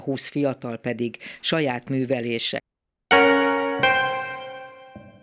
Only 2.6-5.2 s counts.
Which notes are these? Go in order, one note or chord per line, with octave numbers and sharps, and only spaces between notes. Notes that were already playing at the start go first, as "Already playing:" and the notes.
C#4 A#4 F#5
C5 G5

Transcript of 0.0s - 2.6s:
20 fiatal pedig saját művelése